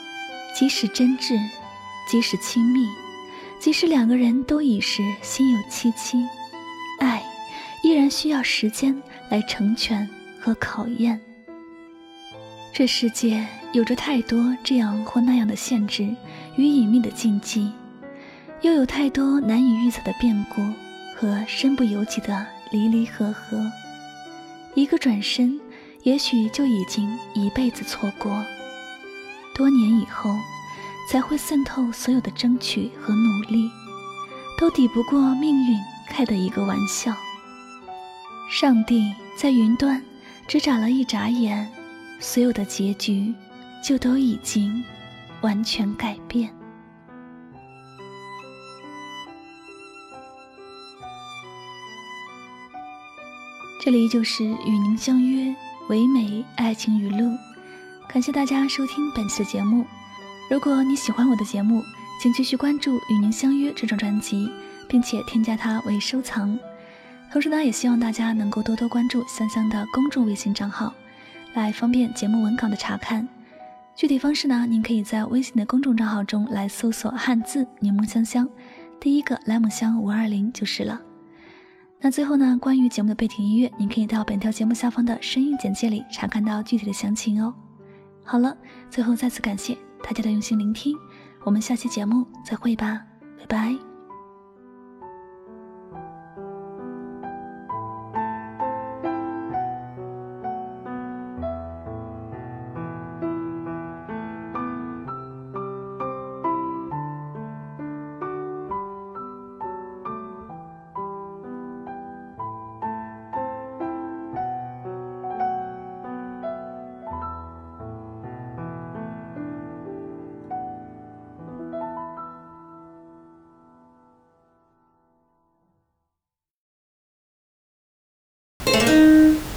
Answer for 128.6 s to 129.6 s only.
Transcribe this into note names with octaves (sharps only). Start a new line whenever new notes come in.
C5
A3
A#3
D#4